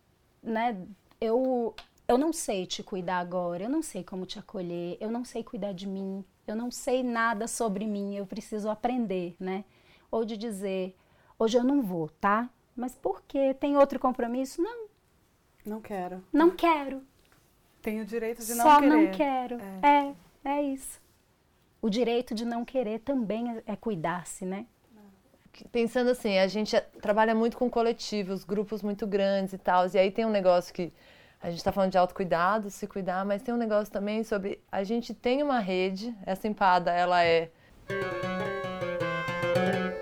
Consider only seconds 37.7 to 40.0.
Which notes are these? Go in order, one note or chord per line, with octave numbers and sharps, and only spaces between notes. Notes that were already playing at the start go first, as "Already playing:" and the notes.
G3 C#5
F#3
F3
F#3
G#3
G3
F#3
F3
E3 C5
F3
F3
F#3 A4
G3
F#3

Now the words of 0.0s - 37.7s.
né? Eu, eu não sei te cuidar agora, eu não sei como te acolher, eu não sei cuidar de mim, eu não sei nada sobre mim, eu preciso aprender, né? Ou de dizer, hoje eu não vou, tá? Mas por quê? Tem outro compromisso? Não. Não quero. Não quero. Tenho o direito de não Só querer. Só não quero. É. é, é isso. O direito de não querer também é cuidar-se, né? Pensando assim, a gente trabalha muito com coletivos, grupos muito grandes e tal, e aí tem um negócio que a gente está falando de autocuidado, se cuidar, mas tem um negócio também sobre a gente tem uma rede, essa empada ela é